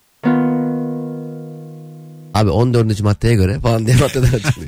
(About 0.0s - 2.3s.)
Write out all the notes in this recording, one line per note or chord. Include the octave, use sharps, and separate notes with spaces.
D#3 B3 F4